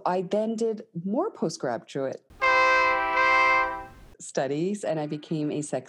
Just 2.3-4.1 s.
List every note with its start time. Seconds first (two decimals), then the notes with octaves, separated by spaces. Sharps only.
2.42 C4 E4 G4 C5
3.14 C5